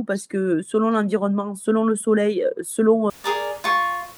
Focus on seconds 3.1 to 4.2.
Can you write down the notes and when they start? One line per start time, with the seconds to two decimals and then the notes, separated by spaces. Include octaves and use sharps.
3.24 G#4 A#4 D5
3.64 F4 C#6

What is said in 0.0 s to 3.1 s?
parce que selon l'environnement, selon le soleil, euh, selon